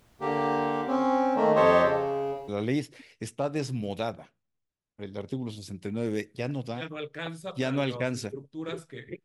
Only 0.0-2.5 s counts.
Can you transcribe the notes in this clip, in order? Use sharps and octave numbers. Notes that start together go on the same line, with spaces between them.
D3 A#3 G4
C4 C#4
D#3 A3 A#3
F2 G4 A4 C5 C#5 D#5
C#3